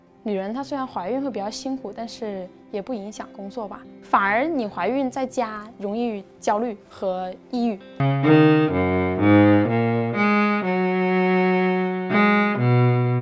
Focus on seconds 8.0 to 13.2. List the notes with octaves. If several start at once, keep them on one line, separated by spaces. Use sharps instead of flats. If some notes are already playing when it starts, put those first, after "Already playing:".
Already playing: C#3
D#3
F#2
G#2
A#2
G#3
F#3
G#3
B2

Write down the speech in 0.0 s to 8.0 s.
女人她虽然怀孕会比较辛苦，但是也不影响工作吧。反而你怀孕在家容易焦虑和抑郁，